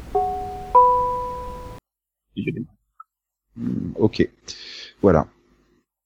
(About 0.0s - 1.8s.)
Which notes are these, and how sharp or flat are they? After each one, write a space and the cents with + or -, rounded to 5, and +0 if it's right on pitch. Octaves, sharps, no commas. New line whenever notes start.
G#4 -40 F#5 +0
B4 +20 B5 +0